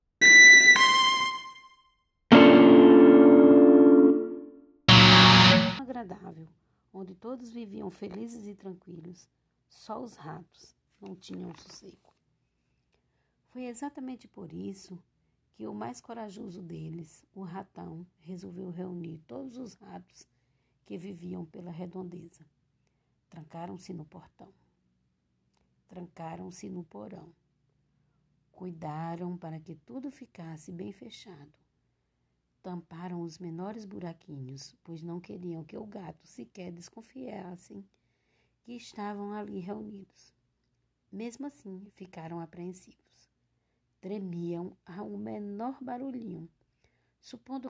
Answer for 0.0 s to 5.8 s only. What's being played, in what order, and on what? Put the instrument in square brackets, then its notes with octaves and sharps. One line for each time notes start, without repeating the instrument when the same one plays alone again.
[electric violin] B6
C6
[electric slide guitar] A3 A#3 C#4 D4 F4 A4
[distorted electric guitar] A#2 F#3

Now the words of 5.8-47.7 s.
agradável, onde todos viviam felizes e tranquilos, só os ratos não tinham sossego. Foi exatamente por isso que o mais corajoso deles, o ratão, resolveu reunir todos os ratos que viviam pela redondeza. Trancaram-se no portão. Trancaram-se no porão. Cuidaram para que tudo ficasse bem fechado tamparam os menores buraquinhos, pois não queriam que o gato sequer desconfiasse que estavam ali reunidos. Mesmo assim, ficaram apreensivos. Tremiam a um menor barulhinho, supondo